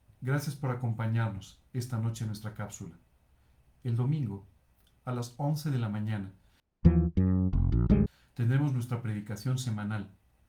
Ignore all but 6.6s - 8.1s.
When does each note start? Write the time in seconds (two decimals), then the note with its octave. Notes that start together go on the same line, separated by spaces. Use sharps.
6.85 D#2 E3 F3
7.17 F#2
7.53 F1
7.72 A#1
7.90 A1 D2 G3 G#3